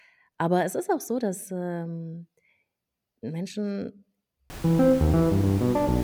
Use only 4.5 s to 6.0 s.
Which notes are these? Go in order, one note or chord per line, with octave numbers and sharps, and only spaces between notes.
E3
C4
D#2
E3
G2
G2
B2
D4
B1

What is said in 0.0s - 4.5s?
Aber es ist auch so, dass ähm, Menschen